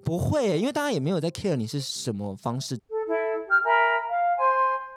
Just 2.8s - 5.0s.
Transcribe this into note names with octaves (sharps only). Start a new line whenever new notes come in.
A4
E4 A4
G4 F6
A#4 E5 G#5 B5
F5
C5 G#5 C6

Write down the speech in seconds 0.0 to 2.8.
不会，因为大家也没有在 care 你是什么方式。